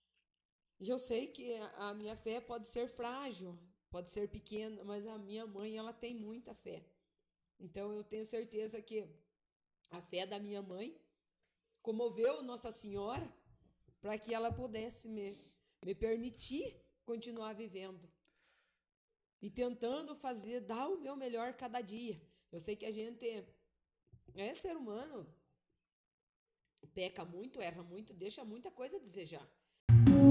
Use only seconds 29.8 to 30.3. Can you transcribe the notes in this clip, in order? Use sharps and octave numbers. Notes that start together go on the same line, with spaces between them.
A#2
F#3 C#4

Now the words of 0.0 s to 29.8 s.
E eu sei que a minha fé pode ser frágil, pode ser pequena, mas a minha mãe, ela tem muita fé. Então eu tenho certeza que a fé da minha mãe comoveu Nossa Senhora para que ela pudesse me, me permitir continuar vivendo e tentando fazer, dar o meu melhor cada dia. Eu sei que a gente é ser humano, peca muito, erra muito, deixa muita coisa a desejar.